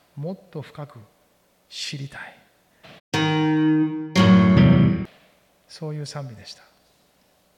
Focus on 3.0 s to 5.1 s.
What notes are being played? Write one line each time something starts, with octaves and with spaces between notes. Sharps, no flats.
D#3
F#2 A2 F#3
E2 C3 G3